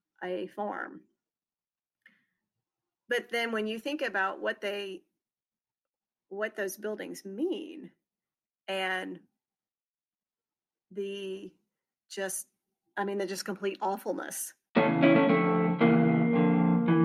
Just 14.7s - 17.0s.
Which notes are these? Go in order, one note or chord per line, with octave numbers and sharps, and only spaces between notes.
E2 C#3 E3 A3 C#4
C#4 E4
A3 C#4
F2 D3 A3
E2 C#3 E3 A#3
F2 D3
E3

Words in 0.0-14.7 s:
a farm? But then when you think about what they, what those buildings mean and the just, I mean, the just complete awfulness